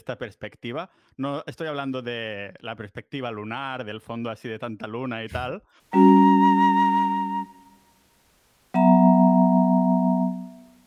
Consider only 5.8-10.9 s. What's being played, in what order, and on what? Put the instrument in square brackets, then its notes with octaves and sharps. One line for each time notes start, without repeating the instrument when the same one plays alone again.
[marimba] G3 C#4 F#4 [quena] A#5
[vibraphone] F#3 B3 E5 A#5